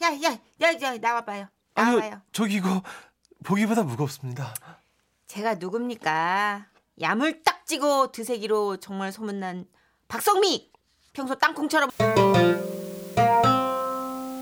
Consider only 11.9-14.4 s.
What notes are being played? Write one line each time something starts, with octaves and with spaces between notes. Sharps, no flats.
A3
G3
F3
A#3
C4